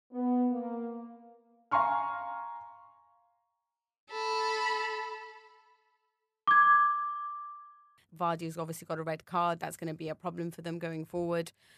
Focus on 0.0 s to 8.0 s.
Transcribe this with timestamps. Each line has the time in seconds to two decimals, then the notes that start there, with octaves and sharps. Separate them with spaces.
0.12 B3
0.51 A#3
1.71 F5 G#5 A#5 C6 C#6 F6
4.11 A4 B5
6.47 D6 G#6